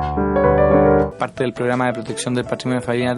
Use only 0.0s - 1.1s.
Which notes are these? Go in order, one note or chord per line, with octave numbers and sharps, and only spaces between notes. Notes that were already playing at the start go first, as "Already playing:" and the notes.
Already playing: D2
D3 G3
C#5
D2 B4
D5
D3 G3 C#5
A#4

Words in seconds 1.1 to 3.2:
parte del programa de protección del patrimonio familiar